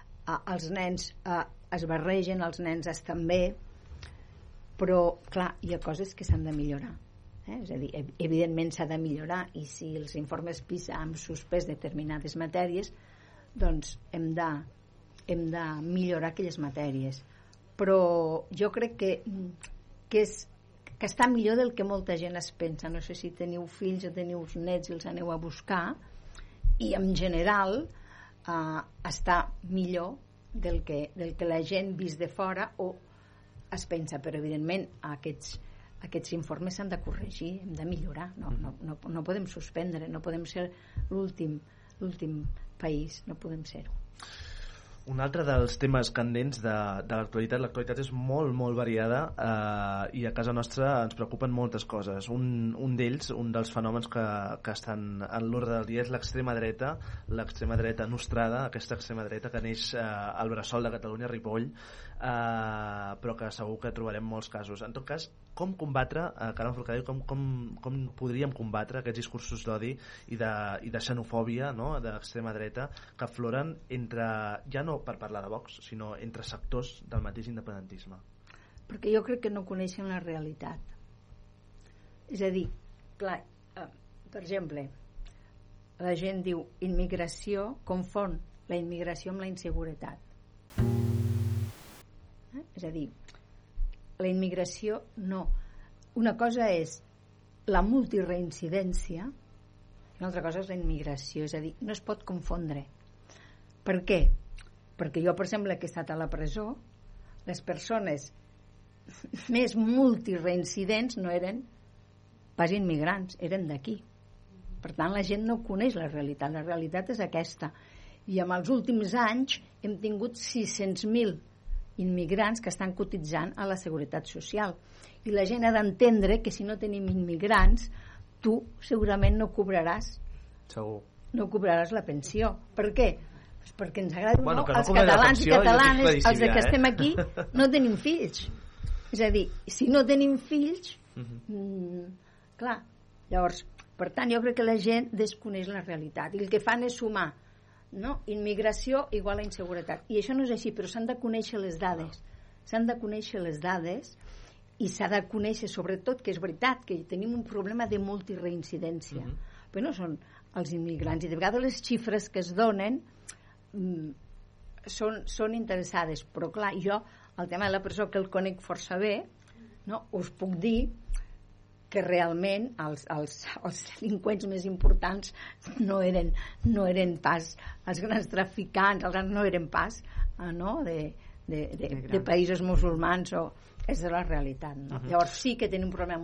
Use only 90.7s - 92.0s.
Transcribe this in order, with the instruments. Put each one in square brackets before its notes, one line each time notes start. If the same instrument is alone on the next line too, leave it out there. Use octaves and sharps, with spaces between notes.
[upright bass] G2 A#2